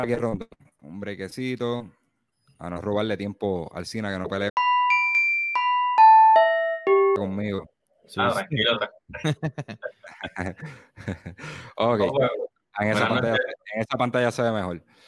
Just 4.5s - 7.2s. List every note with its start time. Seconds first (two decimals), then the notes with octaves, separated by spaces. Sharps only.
4.57 B5
4.90 D7
5.15 D7
5.55 B5
5.98 A5
6.36 E5
6.87 G4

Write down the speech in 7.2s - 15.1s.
conmigo. ah, tranquilo. ok. En esa, pantalla, en esa, pantalla, se ve mejor.